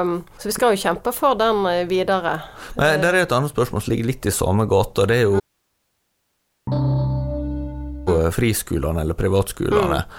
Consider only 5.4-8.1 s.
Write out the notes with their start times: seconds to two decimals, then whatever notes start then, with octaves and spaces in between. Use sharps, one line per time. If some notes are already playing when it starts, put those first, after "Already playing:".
6.67 C2 D4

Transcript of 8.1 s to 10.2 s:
mm. friskolene eller privatskolene.